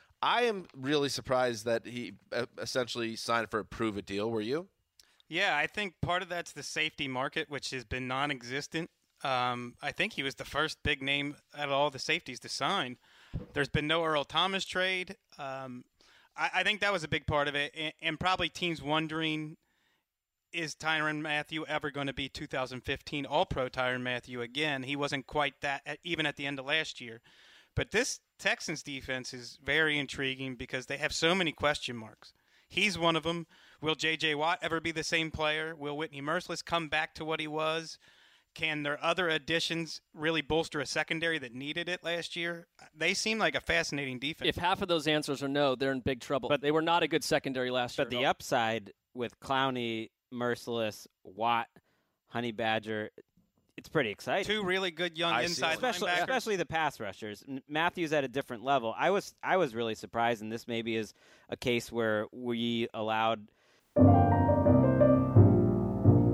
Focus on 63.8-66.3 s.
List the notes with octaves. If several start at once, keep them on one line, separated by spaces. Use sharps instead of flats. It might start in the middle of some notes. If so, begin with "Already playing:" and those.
G1 F2 D3 A#3 D5
F5
G5
A#5
D5
C2 C3 A#3 D5
C5
D5
A#1 A#2 G3
A#1 A#2 A#3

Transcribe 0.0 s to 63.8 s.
I am really surprised that he uh, essentially signed for a prove it deal. Were you? Yeah, I think part of that's the safety market, which has been non-existent. Um, I think he was the first big name out of all the safeties to sign. There's been no Earl Thomas trade. Um, I, I think that was a big part of it, and, and probably teams wondering is Tyrann Mathieu ever going to be 2015 All Pro Tyrann Mathieu again? He wasn't quite that at, even at the end of last year. But this Texans defense is very intriguing because they have so many question marks. He's one of them. Will J.J. Watt ever be the same player? Will Whitney Mercilus come back to what he was? Can their other additions really bolster a secondary that needed it last year? They seem like a fascinating defense. If half of those answers are no, they're in big trouble. But they were not a good secondary last year. But the upside with Clowney, Mercilus, Watt, Honey Badger, it's pretty exciting. Two really good young I inside especially linebackers. especially the pass rushers. M- Mathieu's at a different level. I was I was really surprised, and this maybe is a case where we allowed.